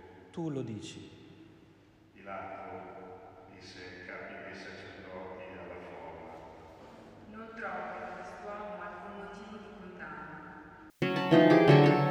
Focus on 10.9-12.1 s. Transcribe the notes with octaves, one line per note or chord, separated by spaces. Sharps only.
F#3 C#4
A5 B5
E3 F3 D#4
G4 G#4 D6
D3 F#3 A4 C#6
F#3 A4 C#5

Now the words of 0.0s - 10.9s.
Tu lo dici. Pilato disse ai capi dei sacerdoti alla folla, Non trovo per quest'uomo alcun motivo di condanna.